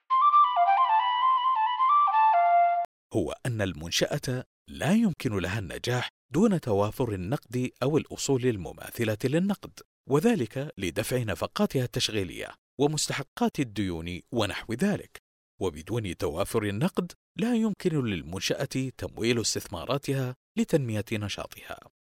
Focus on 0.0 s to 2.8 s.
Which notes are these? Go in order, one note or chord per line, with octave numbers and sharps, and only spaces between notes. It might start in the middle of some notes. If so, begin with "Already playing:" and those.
C6
D6
D6
B5
F5
G5
C6
B5
A5
B5
C6
B5
C6
A5
B5
C6
D6
G5
A5
F5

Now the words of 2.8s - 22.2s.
هو أن المنشأة لا يمكن لها النجاح دون توافر النقد أو الأصول المماثلة للنقد وذلك لدفع نفقاتها التشغيلية ومستحقات الديون ونحو ذلك وبدون توافر النقد لا يمكن للمنشأة تمويل استثماراتها لتنمية نشاطها.